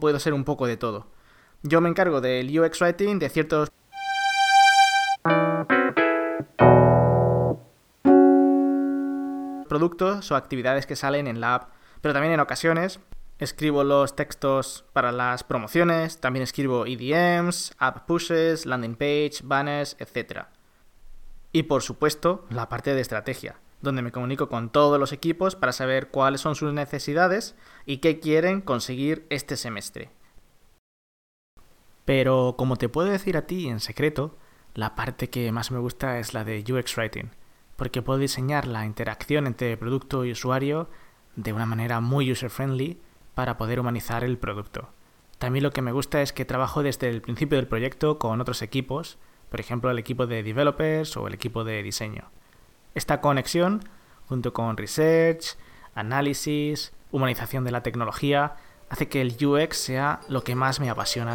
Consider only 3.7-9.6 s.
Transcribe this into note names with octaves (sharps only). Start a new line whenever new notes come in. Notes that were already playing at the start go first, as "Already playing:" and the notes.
G5
E3 D#4 D5
C4 C#4 F#4 B4
E4 G#4 A4 B4 E5
B1 E2 B2 F#4 D#5
C#4 F#4